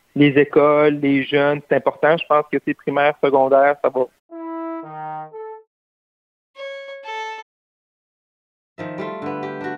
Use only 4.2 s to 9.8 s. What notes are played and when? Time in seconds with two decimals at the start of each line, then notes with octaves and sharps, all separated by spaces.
4.31 E4
4.84 D#3
5.32 A4
6.56 C#5
7.04 A4
8.78 D#3 F3 E5
8.98 G3 A3 F4
9.22 D3 B3
9.43 G4
9.61 D4 F#4